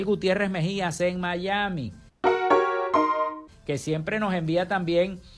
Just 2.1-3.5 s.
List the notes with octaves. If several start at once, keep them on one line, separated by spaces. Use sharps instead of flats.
F#4 A#4 F#5
F#4 G4 A#4 C#5
D#4 A#4 C6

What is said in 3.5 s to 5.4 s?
que siempre nos envía también